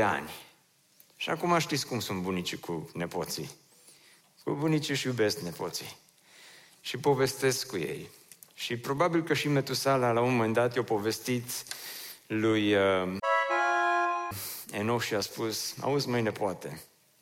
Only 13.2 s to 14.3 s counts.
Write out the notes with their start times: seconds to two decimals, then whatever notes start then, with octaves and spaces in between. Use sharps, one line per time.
13.23 C#5 E5 B5
13.50 F4 G#5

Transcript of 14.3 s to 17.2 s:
Enoch și a spus, auzi măi nepoate,